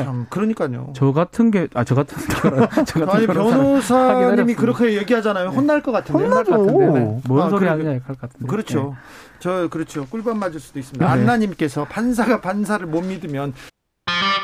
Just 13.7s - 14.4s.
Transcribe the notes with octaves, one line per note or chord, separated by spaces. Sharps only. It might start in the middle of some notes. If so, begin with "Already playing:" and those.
F3
G3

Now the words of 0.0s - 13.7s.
참 그러니까요. 저 같은 게 아 저 같은 저 같은 아니 변호사님이 그렇게 얘기하잖아요. 혼날 것 같은데. 혼나죠. 네. 뭔 아, 소리 하냐 할것 같은데. 그렇죠. 네. 저 그렇죠. 꿀밤 맞을 수도 있습니다. 네. 안나님께서 판사가 판사를 못 믿으면